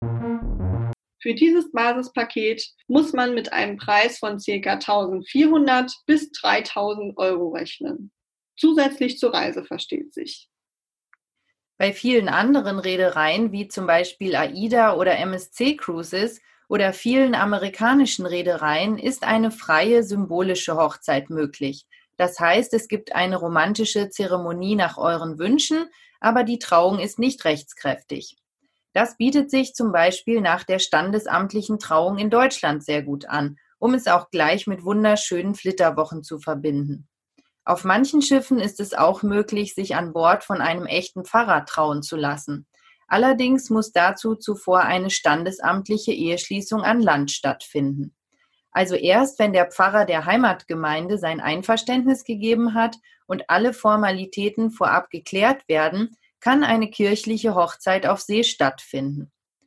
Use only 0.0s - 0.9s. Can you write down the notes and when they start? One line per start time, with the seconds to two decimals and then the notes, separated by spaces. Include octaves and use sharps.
0.02 A#2
0.20 A#3
0.42 D#1
0.59 F#2
0.73 A#2